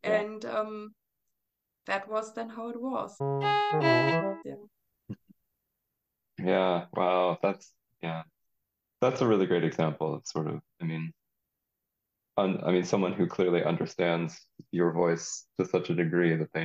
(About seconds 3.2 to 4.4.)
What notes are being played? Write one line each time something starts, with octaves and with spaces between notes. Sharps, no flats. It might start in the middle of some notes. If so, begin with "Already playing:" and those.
Already playing: C#3
G#4
D#3
C#3 E4
B2
C#3
E3
G3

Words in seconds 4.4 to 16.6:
Yeah. Yeah. Wow. That's, yeah. That's a really great example of sort of, I mean, un, I mean, someone who clearly understands your voice to such a degree that they